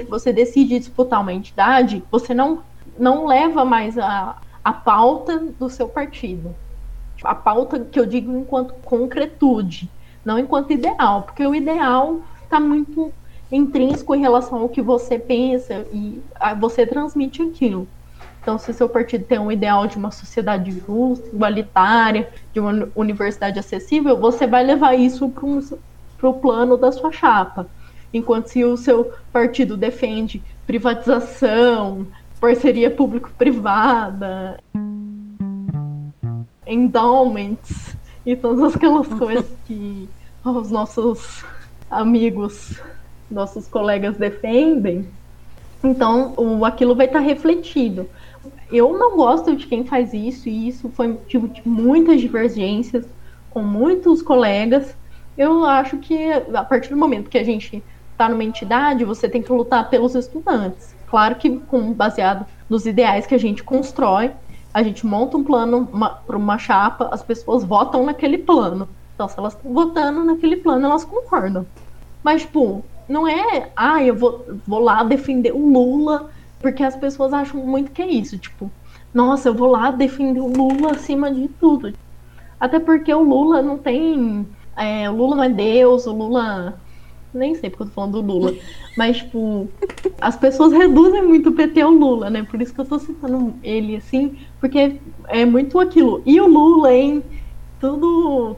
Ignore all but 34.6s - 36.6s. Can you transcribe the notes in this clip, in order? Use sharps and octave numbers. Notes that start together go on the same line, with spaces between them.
G#3
G3
D#3
D3
A#2